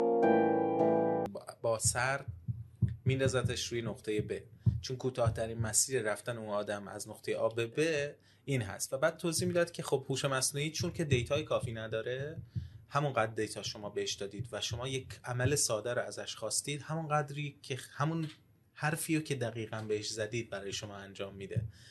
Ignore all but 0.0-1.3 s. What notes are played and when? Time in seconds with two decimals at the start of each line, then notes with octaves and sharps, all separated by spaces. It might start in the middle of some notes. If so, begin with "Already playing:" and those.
Already playing: F3 A#3 C#4
0.22 A2 E3 G3 G5
0.79 A2 E3 G3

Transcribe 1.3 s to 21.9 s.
با سر میندازتش روی نقطه ب. چون کوتاهترین مسیر رفتن اون آدم از نقطه آ به ب این هست. و بعد توضیح می‌داد که خب هوش مصنوعی چون که data ی کافی نداره همون قدر data شما بهش دادید و شما یک عمل ساده رو ازش خواستید همون قدری که همون حرفی رو که دقیقا بهش زدید برای شما انجام میده.